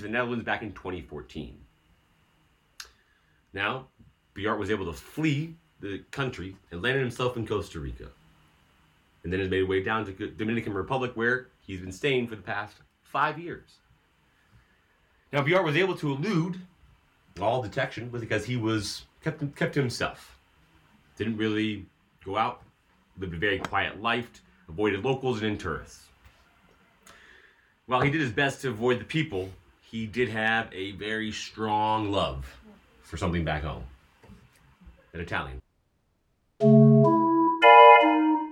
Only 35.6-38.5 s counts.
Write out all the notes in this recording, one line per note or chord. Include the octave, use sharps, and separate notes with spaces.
C#3 A3
E4
A#4 D5 F5 G#5 B5
D#4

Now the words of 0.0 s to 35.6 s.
the Netherlands back in 2014. Now, Biart was able to flee the country and landed himself in Costa Rica. And then has made his way down to Dominican Republic where he's been staying for the past five years. Now, Biart was able to elude all detection because he was kept kept to himself. Didn't really go out, lived a very quiet life, avoided locals and tourists. While he did his best to avoid the people, he did have a very strong love for something back home. Italian